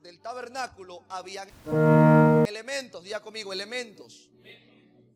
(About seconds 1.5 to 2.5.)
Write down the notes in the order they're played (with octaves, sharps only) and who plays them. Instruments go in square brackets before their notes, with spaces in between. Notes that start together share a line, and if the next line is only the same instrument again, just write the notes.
[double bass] D#3 A#3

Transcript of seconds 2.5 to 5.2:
elementos. Diga conmigo, elementos.